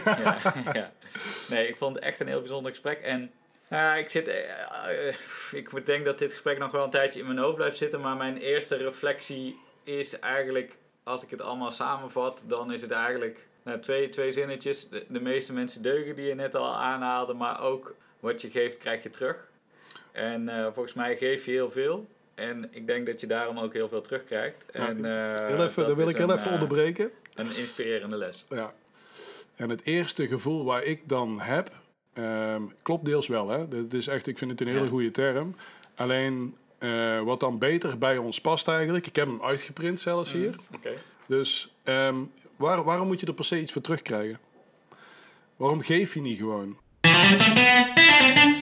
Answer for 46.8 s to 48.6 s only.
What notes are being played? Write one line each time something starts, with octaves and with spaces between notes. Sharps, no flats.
E3
F3
G3
A3
B3
E4
D4
C4
D4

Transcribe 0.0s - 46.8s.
ja, ja. Nee, ik vond het echt een heel bijzonder gesprek. En nou, ik, zit, eh, eh, ik denk dat dit gesprek nog wel een tijdje in mijn hoofd blijft zitten. Maar mijn eerste reflectie is eigenlijk, als ik het allemaal samenvat, dan is het eigenlijk nou, twee, twee zinnetjes. De, de meeste mensen deugen die je net al aanhaalde, maar ook wat je geeft, krijg je terug. En eh, volgens mij geef je heel veel. En ik denk dat je daarom ook heel veel terugkrijgt. En, Heel even, dat wil ik heel een, even eh, onderbreken. Een inspirerende les. Ja. En het eerste gevoel waar ik dan heb, ehm, klopt deels wel. Hè? Dat is echt, ik vind het een hele Ja. goede term. Alleen eh, wat dan beter bij ons past eigenlijk, ik heb hem uitgeprint zelfs hier. Oké. Dus ehm, waar, waarom moet je er per se iets voor terugkrijgen? Waarom geef je niet gewoon?